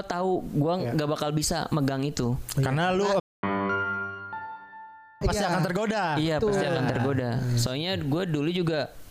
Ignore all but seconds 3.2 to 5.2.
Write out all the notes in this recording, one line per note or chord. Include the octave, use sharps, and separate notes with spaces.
G2
F6
A5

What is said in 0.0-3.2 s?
tahu gue nggak bakal bisa megang itu. Karena lu Nah,